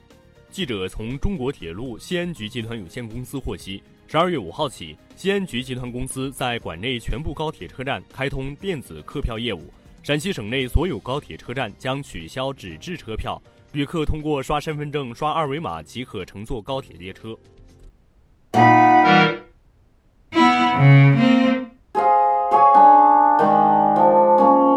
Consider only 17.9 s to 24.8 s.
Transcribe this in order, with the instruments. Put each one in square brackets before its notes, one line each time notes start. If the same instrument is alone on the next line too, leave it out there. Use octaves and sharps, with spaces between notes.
[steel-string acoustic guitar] A#2 [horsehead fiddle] D#4 B5 [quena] F#5
[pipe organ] E3 G3 A#4
[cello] B3 E4
C#3
A#3 C4
[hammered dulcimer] G#4 C5 D#5 F5
G#4 C#5 F5 G#5
D4 G#5
D#3 G#3 D4
F3
A#3 C#4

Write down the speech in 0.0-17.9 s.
记者从中国铁路西安局集团有限公司获悉，十二月五号起，西安局集团公司在管内全部高铁车站开通电子客票业务。陕西省内所有高铁车站将取消纸质车票，旅客通过刷身份证、刷二维码即可乘坐高铁列车。